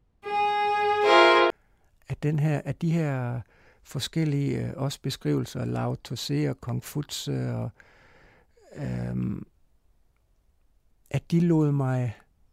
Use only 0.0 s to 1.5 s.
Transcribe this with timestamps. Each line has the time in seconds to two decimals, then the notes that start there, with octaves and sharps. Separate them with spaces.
0.24 G#4
1.03 F4 G#4 A#4 C5 E5